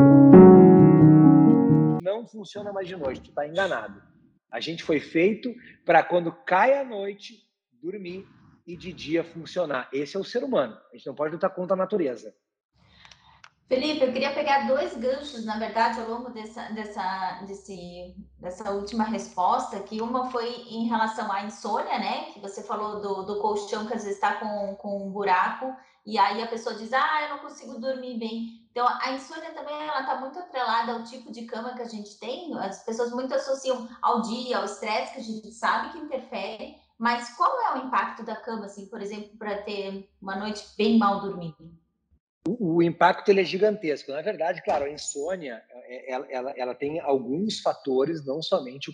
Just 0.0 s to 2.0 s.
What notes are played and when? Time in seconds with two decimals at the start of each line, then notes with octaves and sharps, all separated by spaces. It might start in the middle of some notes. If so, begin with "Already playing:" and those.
Already playing: C#3 C#4
0.10 D#4
0.33 F#3 G#3
0.56 E3
0.79 D#3
1.01 D#3
1.24 C#4
1.47 A#3
1.69 D#3